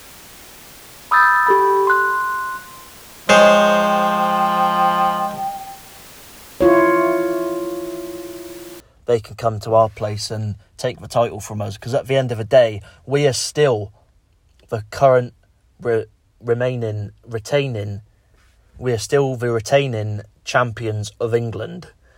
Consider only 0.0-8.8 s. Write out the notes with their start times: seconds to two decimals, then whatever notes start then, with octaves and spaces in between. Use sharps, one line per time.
1.11 B5 D#6 E6 G6 A6
1.47 G4 A4 B5
1.87 C6 F#6
3.29 F3 G#3 C5 C#5 G5
6.61 E4 F4 C#5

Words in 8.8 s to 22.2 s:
they can come to our place and take the title from us. Because at the end of the day, we are still the current re- remaining, retaining, we are still the retaining champions of England.